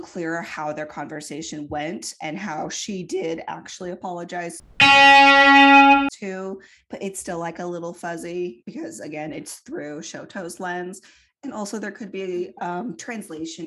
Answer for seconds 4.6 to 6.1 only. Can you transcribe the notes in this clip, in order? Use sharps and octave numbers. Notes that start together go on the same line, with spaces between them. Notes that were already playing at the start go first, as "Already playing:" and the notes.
C#4